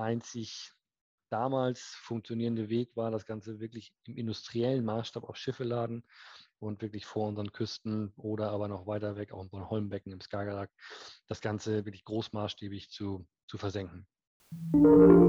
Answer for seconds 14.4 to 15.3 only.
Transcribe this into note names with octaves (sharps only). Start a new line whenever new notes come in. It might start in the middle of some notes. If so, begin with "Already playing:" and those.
E3
C2 D4
A#4
F3 A4
G4
F4